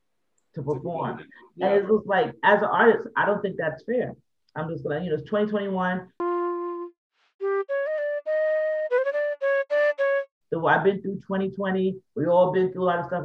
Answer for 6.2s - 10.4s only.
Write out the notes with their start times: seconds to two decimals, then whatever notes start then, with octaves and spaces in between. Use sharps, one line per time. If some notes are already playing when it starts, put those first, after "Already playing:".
Already playing: F4
7.41 G4
7.69 C#5
7.87 D#5
7.98 D5
8.26 D#5
8.90 B4
8.98 C5
9.05 C#5
9.13 D5
9.41 C#5
9.70 D5
9.99 C#5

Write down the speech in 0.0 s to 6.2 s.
to perform. Yeah. And it was like, as an artist, I don't think that's fair. I'm just going to, you know, it's 2021.